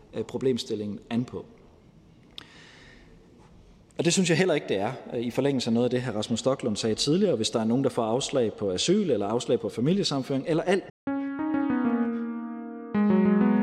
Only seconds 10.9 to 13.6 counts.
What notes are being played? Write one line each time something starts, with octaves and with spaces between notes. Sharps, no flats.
C#4
D#4
C#4
B3
A#3
G#3
F#3
G#3
B3